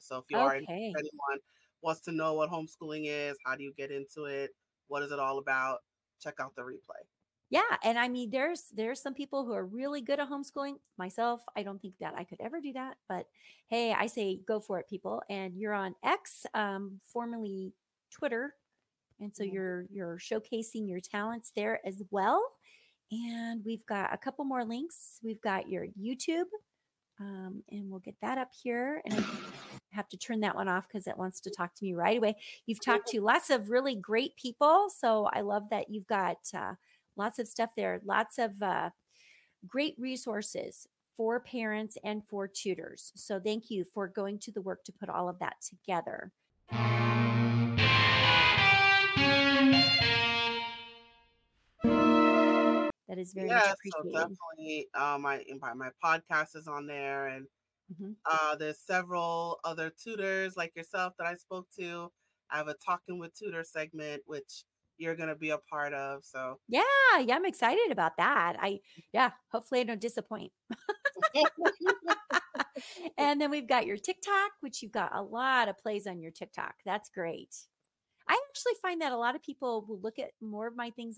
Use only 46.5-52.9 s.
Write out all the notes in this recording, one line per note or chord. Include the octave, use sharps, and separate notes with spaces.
A#2 G#3 A3 F4
A2 C4
G#4 B4
G4
C#4
F5
A#3
A#3 D#4 F4 D5 E5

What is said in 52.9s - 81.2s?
That is very yeah, appreciated. So definitely, uh, my my podcast is on there, and mm-hmm. uh, there's several other tutors like yourself that I spoke to. I have a talking with tutor segment, which you're going to be a part of. So yeah, yeah, I'm excited about that. I yeah, hopefully I don't disappoint. and then we've got your TikTok, which you've got a lot of plays on your TikTok. That's great. I actually find that a lot of people will look at more of my things